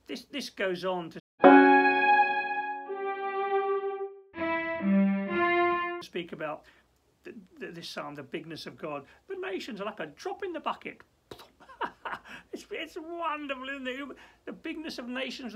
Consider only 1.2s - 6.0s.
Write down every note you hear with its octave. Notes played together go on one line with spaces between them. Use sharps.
C#4 F#4 G#5
G4
E4
G3
F4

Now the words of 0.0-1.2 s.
this, this goes on to